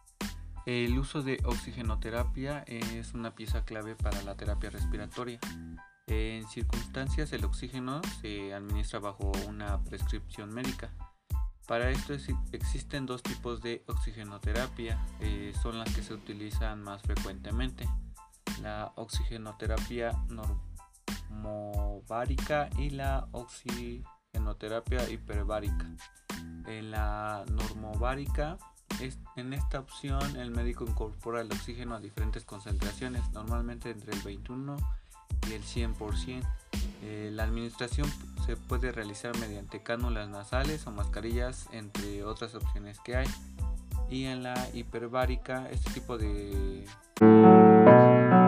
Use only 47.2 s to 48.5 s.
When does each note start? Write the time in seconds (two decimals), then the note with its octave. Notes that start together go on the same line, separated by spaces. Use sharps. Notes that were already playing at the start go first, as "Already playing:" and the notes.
Already playing: A2 F#3 A3
47.43 F#3
47.86 B2
48.31 F#3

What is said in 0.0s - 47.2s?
El uso de oxigenoterapia es una pieza clave para la terapia respiratoria. En circunstancias el oxígeno se administra bajo una prescripción médica. Para esto existen dos tipos de oxigenoterapia, eh, son las que se utilizan más frecuentemente. La oxigenoterapia normovárica y la oxigenoterapia hiperbárica. En la normovárica, en esta opción el médico incorpora el oxígeno a diferentes concentraciones, normalmente entre el 21 y el 100%. Eh, la administración se puede realizar mediante cánulas nasales o mascarillas, entre otras opciones que hay. Y en la hiperbárica, este tipo de